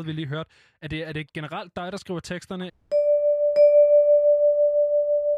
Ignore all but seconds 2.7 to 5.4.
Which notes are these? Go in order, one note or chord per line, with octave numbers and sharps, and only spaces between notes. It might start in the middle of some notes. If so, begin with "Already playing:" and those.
D5
D5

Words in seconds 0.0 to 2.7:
vi lige hørt. Er det, er det generelt dig, der skriver teksterne,